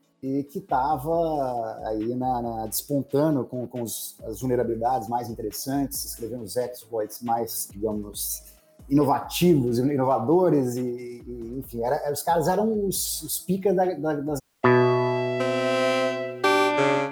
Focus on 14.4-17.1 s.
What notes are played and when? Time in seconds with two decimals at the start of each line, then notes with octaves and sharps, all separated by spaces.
14.64 B2 E5
15.40 C4
16.44 D4 G4
16.78 C#3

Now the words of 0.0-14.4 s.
e que estava aí na, na, despontando com, com os, as vulnerabilidades mais interessantes, escrevendo os exploits mais, digamos, inovativos, inovadores, e, e enfim, era, os caras eram os, os picas da, da, das